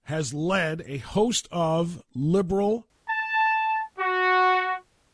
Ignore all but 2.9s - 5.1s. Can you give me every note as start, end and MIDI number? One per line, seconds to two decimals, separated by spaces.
3.08 3.82 81
3.99 4.74 66